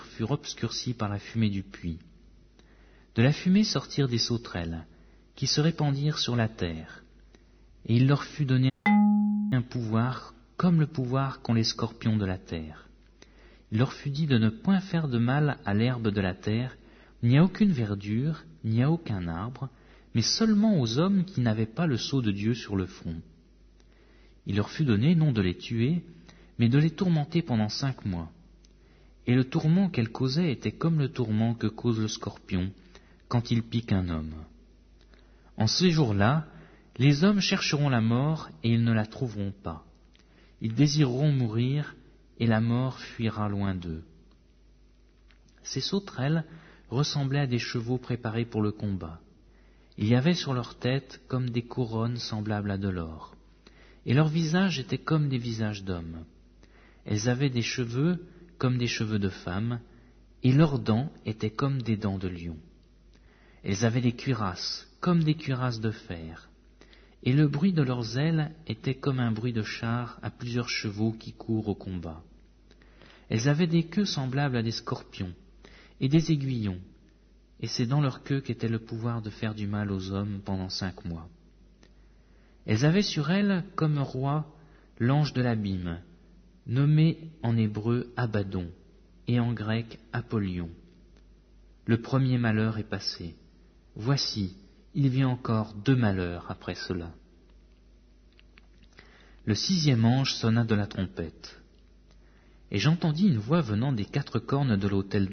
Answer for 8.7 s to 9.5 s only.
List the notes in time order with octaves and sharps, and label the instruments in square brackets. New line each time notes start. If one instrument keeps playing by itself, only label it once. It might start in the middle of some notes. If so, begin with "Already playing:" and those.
[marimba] G#3